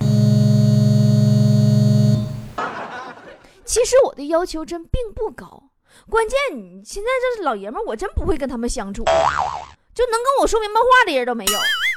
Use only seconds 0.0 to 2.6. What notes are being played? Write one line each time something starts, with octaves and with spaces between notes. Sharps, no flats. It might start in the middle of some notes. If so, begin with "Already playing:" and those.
A#2 C#3 G#3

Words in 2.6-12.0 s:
其实我的要求真并不高。关键你现在这老爷们，我真不会跟他们相处，就能跟我说明白话的人都没有。